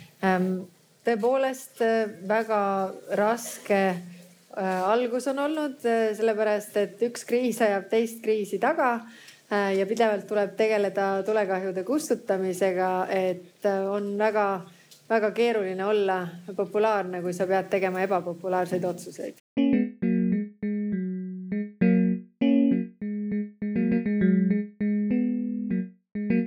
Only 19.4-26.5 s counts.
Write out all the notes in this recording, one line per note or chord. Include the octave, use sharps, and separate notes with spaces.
A#3 C#4
G#3 B3
F#3 A#3
G#3
G#3
F#3
G#3
F#3 A#3
A#3 C#4
F#3 A#3
G#3
G#3
G#3
F#3 A#3
F#3 A#3
G#3
F#3
G#3
G#3
G#3 B3
F#3 A#3
G#3
F#3 A#3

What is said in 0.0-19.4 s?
Ehm, tõepoolest väga raske äh, algus on olnud, äh, sellepärast et üks kriis ajab teist kriisi taga ja pidevalt tuleb tegeleda tulekahjude kustutamisega, et on väga väga keeruline olla populaarne, kui sa pead tegema ebapopulaarseid otsuseid.